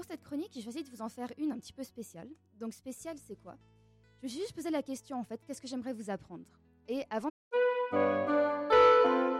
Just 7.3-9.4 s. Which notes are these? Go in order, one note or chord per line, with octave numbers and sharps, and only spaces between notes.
B4
G2 B3 D4 C#5
D4
A4 B4
C4 F4